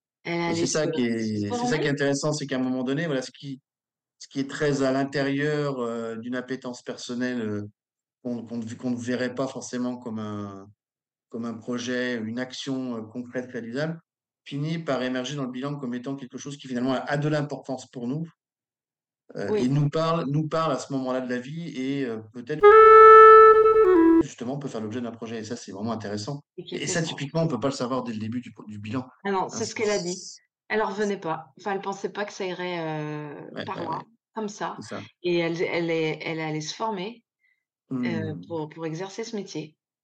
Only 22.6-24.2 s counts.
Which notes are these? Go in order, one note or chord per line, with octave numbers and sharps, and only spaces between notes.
G#4
A4
A4
A4
A4
F#4
E4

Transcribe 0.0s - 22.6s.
c'est ça qui est, c'est ça qui est intéressant, c'est qu'à un moment donné, voilà, ce qui, ce qui est très à l'intérieur euh, d'une appétence personnelle euh, qu'on ne ne verrait pas forcément comme un, comme un projet, une action euh, concrète réalisable, finit par émerger dans le bilan comme étant quelque chose qui finalement a, de l'importance pour nous euh, et nous parle, nous parle à ce moment-là de la vie et euh, peut-être